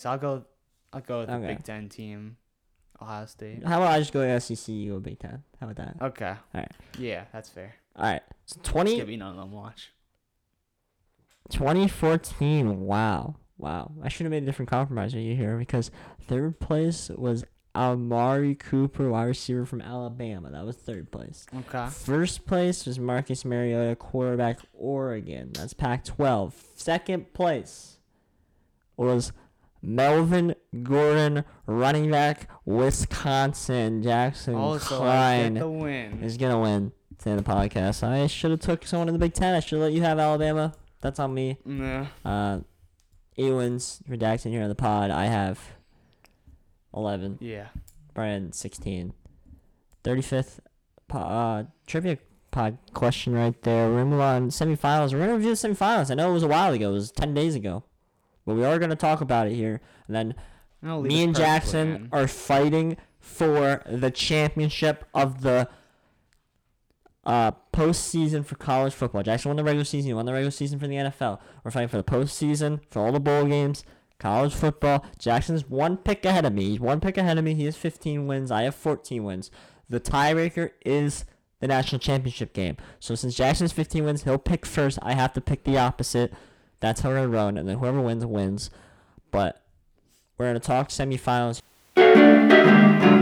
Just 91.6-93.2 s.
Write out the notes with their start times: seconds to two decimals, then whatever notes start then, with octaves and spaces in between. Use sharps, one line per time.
91.97 F#4 G#4 A4 C#5 F5
92.15 A3 D4 D5
92.50 F#4 G4 D#5 E5
92.64 D#3 G#3 A#3 G4
93.00 G#2 D3 F#3 F4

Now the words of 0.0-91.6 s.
so I'll go. I'll go with the Okay. Big Ten team, Ohio State. how about I just go SEC, you go Big Ten? How about that? Okay. All right. Yeah, that's fair. All right. So 20, give me none of them. Watch. 2014. Wow. Wow. I should have made a different compromise with you here because third place was Amari Cooper, wide receiver from Alabama. That was third place. Okay. First place was Marcus Mariota, quarterback, Oregon. That's Pac 12. Second place was Melvin Gordon, running back, Wisconsin. Jackson Also, I Klein get the win. is going to win today in the podcast. I should have took someone in the Big Ten. I should have let you have Alabama. That's on me. Nah. Uh, wins for Jackson here on the pod. I have 11. Yeah. Brian 16. 35th po- uh, trivia pod question right there. We're going to move on. Semifinals. We're going to review the semifinals. I know it was a while ago. It was 10 days ago. But we are going to talk about it here. And then me and Jackson in. are fighting for the championship of the uh, postseason for college football. Jackson won the regular season. He won the regular season for the NFL. We're fighting for the postseason for all the bowl games. College football. Jackson's one pick ahead of me. He's one pick ahead of me. He has 15 wins. I have 14 wins. The tiebreaker is the national championship game. So since Jackson's 15 wins, he'll pick first. I have to pick the opposite. That's how we're gonna run, and then whoever wins wins. But we're gonna talk semifinals